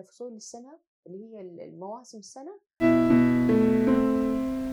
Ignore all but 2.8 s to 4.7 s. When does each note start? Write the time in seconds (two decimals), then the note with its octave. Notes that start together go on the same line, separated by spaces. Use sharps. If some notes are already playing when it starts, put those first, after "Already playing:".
Already playing: B2 E4 E5
3.10 B2
3.49 A3
3.87 C4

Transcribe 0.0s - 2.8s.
فصول السنة اللي هي المواسم السنة